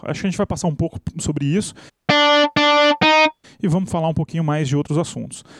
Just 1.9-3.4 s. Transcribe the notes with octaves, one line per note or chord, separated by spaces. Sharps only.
D4
D4
D#4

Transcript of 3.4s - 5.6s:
e vamos falar um pouquinho mais de outros assuntos.